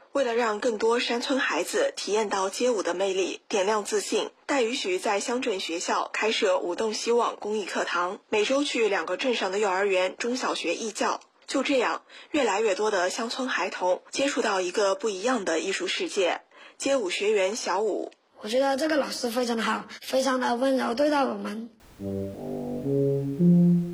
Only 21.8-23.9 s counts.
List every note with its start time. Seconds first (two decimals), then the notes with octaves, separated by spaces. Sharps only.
22.01 G2
22.33 G1
22.83 C#3
23.39 F3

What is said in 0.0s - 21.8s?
为了让更多山村孩子体验到街舞的魅力，点亮自信，戴宇许在乡镇学校开设“舞动希望”公益课堂，每周去两个镇上的幼儿园、中小学义教。就这样，越来越多的乡村孩童接触到一个不一样的艺术世界——街舞学员小舞。我觉得这个老师非常的好，非常的温柔对待我们。